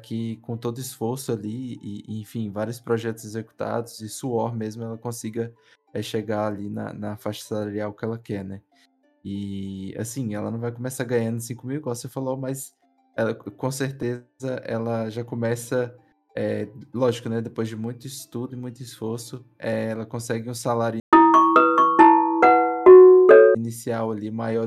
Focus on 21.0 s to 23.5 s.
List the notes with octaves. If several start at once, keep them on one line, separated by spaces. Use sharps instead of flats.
E4 D#6
C#6
B4 D#6
C#6
E4 A5
B4 F#5
F#4
A4 C#5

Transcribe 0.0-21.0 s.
que, com todo esforço ali, e, enfim, vários projetos executados e suor mesmo, ela consiga é, chegar ali na, na faixa salarial que ela quer, né? E, assim, ela não vai começar ganhando 5 mil, igual você falou, mas ela, com certeza ela já começa é, lógico, né? Depois de muito estudo e muito esforço, é, ela consegue um salário